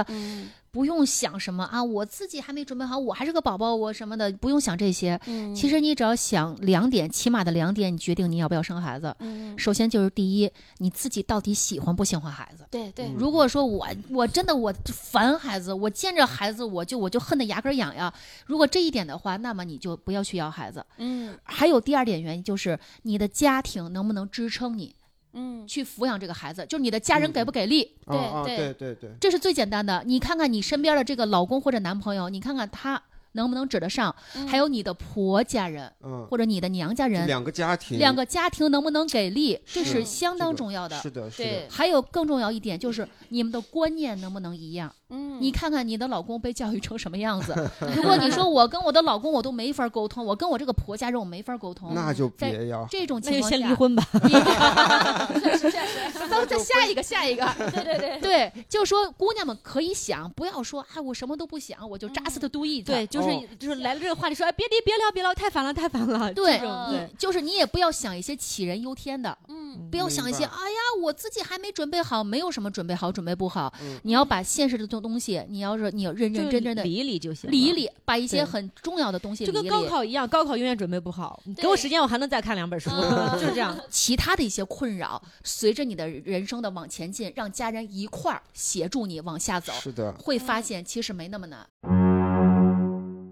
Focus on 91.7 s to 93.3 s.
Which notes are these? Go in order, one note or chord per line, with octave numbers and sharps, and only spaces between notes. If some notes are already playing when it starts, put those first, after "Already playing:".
F#2 F#3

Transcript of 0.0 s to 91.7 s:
嗯不用想什么啊，我自己还没准备好，我还是个宝宝，我什么的，不用想这些。嗯，其实你只要想两点，起码的两点，你决定你要不要生孩子。嗯，首先就是第一，你自己到底喜欢不喜欢孩子。对对，如果说我我真的我烦孩子，我见着孩子我就我就恨得牙根痒痒。如果这一点的话，那么你就不要去要孩子。嗯还有第二点原因就是你的家庭能不能支撑你嗯。去抚养这个孩子，就是你的家人给不给力。对对对对，这是最简单的。你看看你身边的这个老公或者男朋友，你看看他能不能指得上，还有你的婆家人嗯，或者你的娘家人，两个家庭，两个家庭能不能给力，这是是相当重要的。是的，是的，还有更重要一点就是你们的观念能不能一样？嗯，你看看你的老公被教育成什么样子。如果你说我跟我的老公我都没法沟通，我跟我这个婆家人我没法沟通，那就在别要。这种情况下，先离婚吧。咱再下一个，下一个。对对对，对，就说姑娘们可以想，不要说哎，我什么都不想，我就 just do it。对，就是、哦就是来了这个话题说，哎，别离，别聊，别聊，太烦了，太烦了。对就是你也不要想一些杞人忧天的，嗯不要想一些哎呀，我自己还没准备好，没有什么准备好，准备不好。嗯你要把现实的东东西，你要是你要认认真真的理一理就行，理一理，把一些很重要的东西就跟。高考一样，高考永远准备不好。你给我时间，我还能再看两本书，嗯就是这样。其他的一些困扰，随着你的人生的往前进，让家人一块儿协助你往下走，是的，会发现其实没那么难。